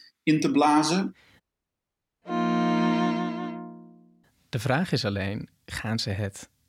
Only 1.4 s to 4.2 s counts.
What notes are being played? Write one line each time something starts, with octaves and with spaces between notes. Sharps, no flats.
F3 A#3 D#4 F4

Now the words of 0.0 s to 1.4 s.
in te blazen.